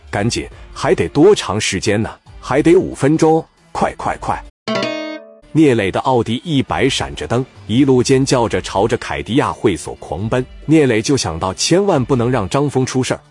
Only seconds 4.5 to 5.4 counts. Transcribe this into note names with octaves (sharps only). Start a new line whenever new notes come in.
A3
G3
D#4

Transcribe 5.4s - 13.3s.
聂磊的奥迪一百闪着灯，一路尖叫着朝着凯迪亚会所狂奔。聂磊就想到，千万不能让张峰出事儿。